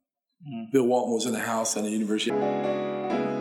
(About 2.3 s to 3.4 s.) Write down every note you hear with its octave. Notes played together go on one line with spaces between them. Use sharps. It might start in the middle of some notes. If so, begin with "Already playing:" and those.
Already playing: C#3 G#3 B3 E4 G#4
D4 F#4
D4 F#4
F#4
C#3 G#3 B3 E4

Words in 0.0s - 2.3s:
Mm-hmm. Bill Walton was in the house at the University